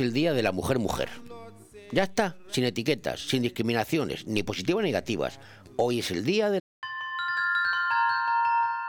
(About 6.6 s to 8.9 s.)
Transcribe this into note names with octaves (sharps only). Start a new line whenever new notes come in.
C6 A6
C6
F6
A6
F6 G#6
F6
G6
C6
A#5 G#6
G6
A#5
A#5
A#5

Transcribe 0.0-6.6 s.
el Día de la Mujer Mujer. Ya está, sin etiquetas, sin discriminaciones, ni positivas ni negativas. Hoy es el día de